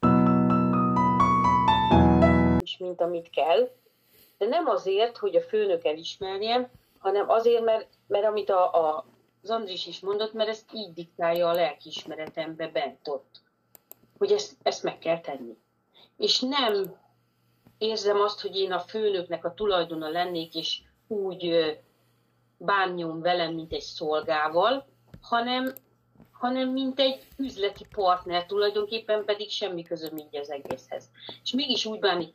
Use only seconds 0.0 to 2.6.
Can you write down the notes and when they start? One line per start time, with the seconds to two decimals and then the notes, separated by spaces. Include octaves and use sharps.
0.03 B2 F#3 B3 E4 E6
0.26 E6
0.50 E6
0.73 D#6
0.96 B5
1.20 C#6
1.44 B5
1.68 A5
1.91 E2 B2 F#3 B3 E4 G#5
2.22 E5